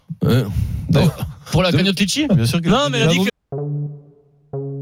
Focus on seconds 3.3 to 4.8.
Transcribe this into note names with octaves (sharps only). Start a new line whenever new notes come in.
C#3
D3
C#3